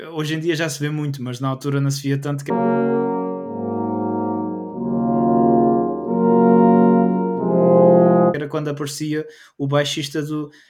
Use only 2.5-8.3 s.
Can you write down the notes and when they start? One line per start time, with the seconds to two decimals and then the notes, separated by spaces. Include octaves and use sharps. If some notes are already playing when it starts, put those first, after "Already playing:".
Already playing: C#3 F#3 A#3
3.39 G#2 F#3 A#3
4.71 D#2 C#3 F#3 A#3 F4
6.03 C#3 F#3 A#3 F4 A#4
7.36 C2 C3 F3 G#3